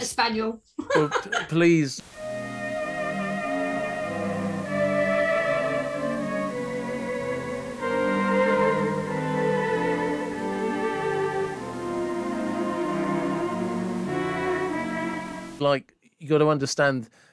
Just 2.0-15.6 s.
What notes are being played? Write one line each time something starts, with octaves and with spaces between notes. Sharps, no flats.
B2 G#3 C#4 D#5 F5
D#3 G3 C4
C#3 F#3 A3 C#4
G#2 E3 G3 C4
G2 D3 G3 D5 E5
C#3 E3 A3 C4
D3 G3 A#3 C#4 C5 D5
C#5 D#5
E2 C#3 F#3 A#3 D#4 B4 C#5
E2 C3 E3 A3 C4
G2 D#3 G3 B3 D4 A#4 C5
G2 D#3 G#3
D#3 G3 C4 A4 B4
F2 C3 F3 A3 D4
A#2 G3 B3 D4 G4 A4
G2 D3 F3
E2 B2 G3 C4 D#4 F4
A#2 F3 G#3 C4
C#3 E3 G3
A2 F#3 A#3
F2 D3 F3 E4 F#4
C#3 F#3 A#3 D#4 E4